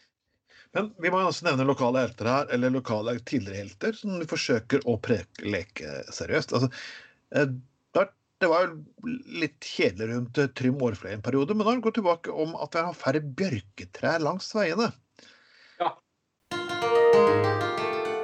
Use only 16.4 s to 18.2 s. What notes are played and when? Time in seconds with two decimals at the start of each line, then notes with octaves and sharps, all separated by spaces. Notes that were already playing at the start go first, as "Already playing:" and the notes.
16.51 F4
16.69 F4
16.82 A#3
16.95 D#5
17.13 G#3
17.27 G#2
17.44 G4
17.61 F4
17.77 A3
17.93 A4
18.05 F#5